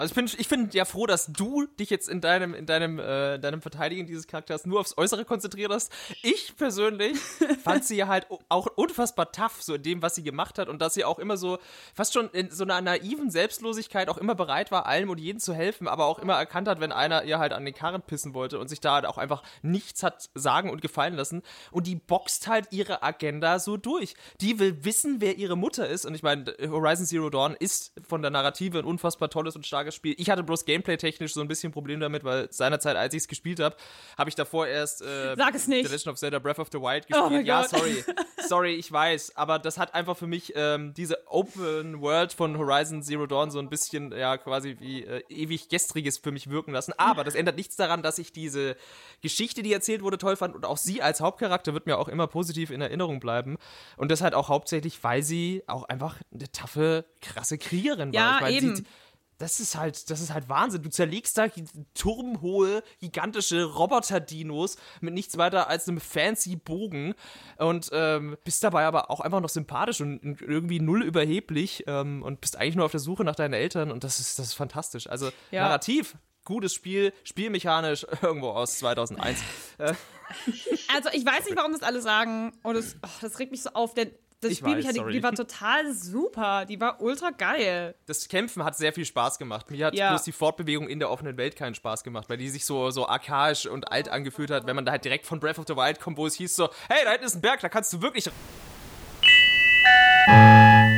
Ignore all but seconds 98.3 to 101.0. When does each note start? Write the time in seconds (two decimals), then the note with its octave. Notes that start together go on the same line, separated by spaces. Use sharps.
99.23 B6 E7 F#7
99.85 F#5 A6
100.27 A2 G#5